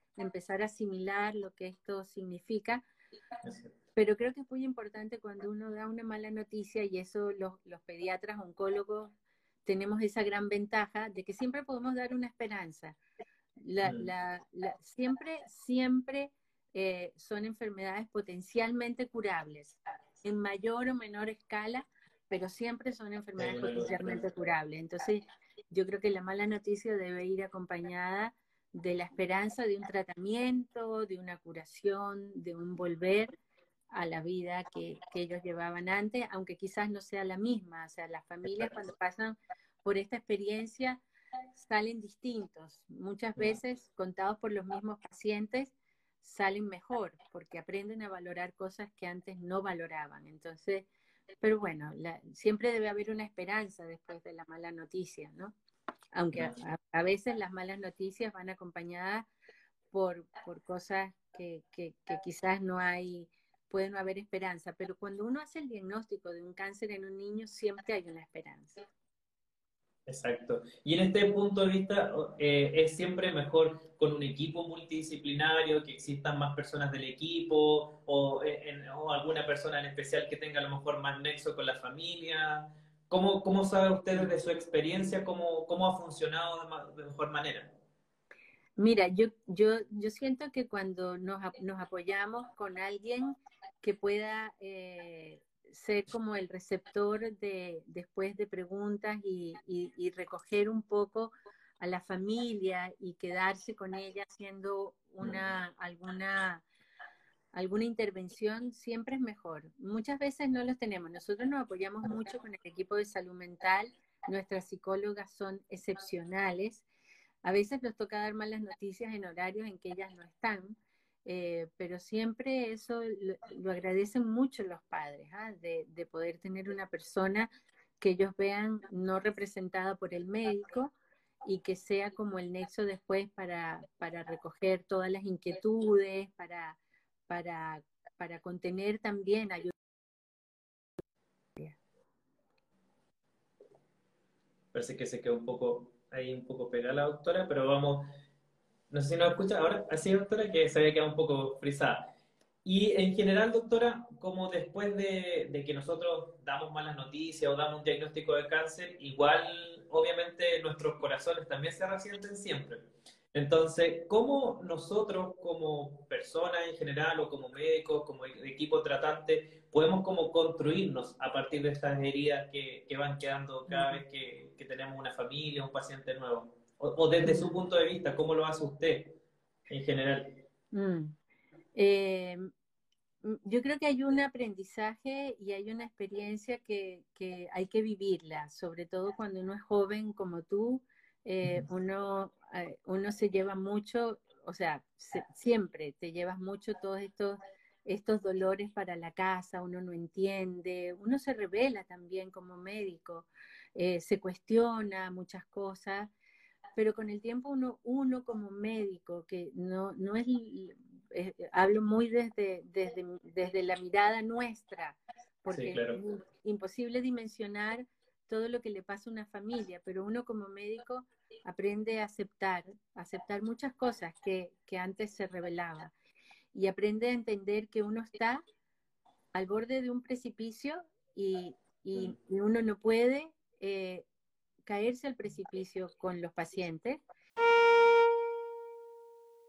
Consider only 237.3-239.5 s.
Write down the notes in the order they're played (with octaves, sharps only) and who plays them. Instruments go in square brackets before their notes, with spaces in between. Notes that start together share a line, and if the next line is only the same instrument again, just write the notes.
[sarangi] A#4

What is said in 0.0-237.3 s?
empezar a asimilar lo que esto significa. Pero creo que es muy importante cuando uno da una mala noticia y eso los, los pediatras, oncólogos, tenemos esa gran ventaja de que siempre podemos dar una esperanza. La, mm. la, siempre, siempre eh, son enfermedades potencialmente curables, en mayor o menor escala, pero siempre son enfermedades potencialmente curables. Entonces, yo creo que la mala noticia debe ir acompañada de la esperanza de un tratamiento, de una curación, de un volver a la vida que, ellos llevaban antes, aunque quizás no sea la misma. O sea, las familias cuando pasan por esta experiencia salen distintos. Muchas veces, contados por los mismos pacientes, salen mejor porque aprenden a valorar cosas que antes no valoraban. Entonces, pero bueno, siempre debe haber una esperanza después de la mala noticia, ¿no? Aunque a, veces las malas noticias van acompañadas por, por cosas que, que, quizás no hay, puede no haber esperanza, pero cuando uno hace el diagnóstico de un cáncer en un niño, siempre hay una esperanza. Exacto. Y en este punto de vista, eh, es siempre mejor con un equipo multidisciplinario, que existan más personas del equipo o, eh, o alguna persona en especial que tenga a lo mejor más nexo con la familia. ¿Cómo, cómo sabe usted de su experiencia cómo, cómo ha funcionado de, mejor manera? Mira, yo, yo, yo siento que cuando nos, nos apoyamos con alguien que pueda eh, ser como el receptor de después de preguntas y, y, recoger un poco a la familia y quedarse con ella haciendo una alguna alguna intervención siempre es mejor. Muchas veces no los tenemos. Nosotros nos apoyamos mucho con el equipo de salud mental. Nuestras psicólogas son excepcionales. A veces nos toca dar malas noticias en horarios en que ellas no están, eh, pero siempre eso lo, agradecen mucho los padres, ¿ah? de, de poder tener una persona que ellos vean no representada por el médico, y que sea como el nexo después para, para recoger todas las inquietudes, para para, para contener también ayuda. Parece que se quedó un poco ahí un poco pegada doctora, pero vamos, no sé si nos escucha ahora, así doctora, que se había quedado un poco frisada. Y en general, doctora, como después de, de, que nosotros damos malas noticias o damos un diagnóstico de cáncer, igual, obviamente, nuestros corazones también se resienten siempre. Entonces, ¿cómo nosotros como personas en general o como médicos, como equipo tratante, podemos como construirnos a partir de estas heridas que, van quedando cada vez que, tenemos una familia, un paciente nuevo? O, desde su punto de vista, ¿cómo lo hace usted en general? Mm. Eh, yo creo que hay un aprendizaje y hay una experiencia que, que hay que vivirla, sobre todo cuando uno es joven como tú eh, uno, uno se lleva mucho, o sea, siempre te llevas mucho todos estos, estos dolores para la casa, uno no entiende, uno se revela también como médico, eh, se cuestiona muchas cosas, pero con el tiempo uno, uno como médico, que no, no es, hablo muy desde, desde, desde la mirada nuestra, porque es imposible dimensionar todo lo que le pasa a una familia, pero uno como médico aprende a aceptar, aceptar muchas cosas que, antes se revelaba y aprende a entender que uno está al borde de un precipicio y, uno no puede eh, caerse al precipicio con los pacientes,